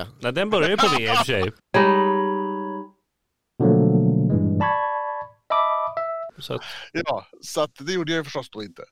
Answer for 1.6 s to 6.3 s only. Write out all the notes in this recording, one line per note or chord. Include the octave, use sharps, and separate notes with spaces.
G3 G#3 D#4 C#5 A#5 B5
B2 D3 F3 F#3 A3 A#3
G2 A#2 E3 G#3
D5 A5 B5 C#6 G#6
D#5 E5 A5 B5 D6 D#6
E5